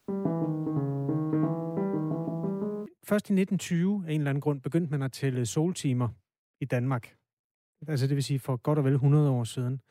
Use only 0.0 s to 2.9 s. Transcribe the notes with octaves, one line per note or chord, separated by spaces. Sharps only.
G3
E3
D#3
D#3
C#3
D#3
D#3
E3
G3
D#3
E3
E3
G3
G#3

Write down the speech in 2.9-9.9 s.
først i 1920 af en eller anden grund begyndte man at tælle soltimer i Danmark. Altså det vil sige for godt og vel 100 år siden.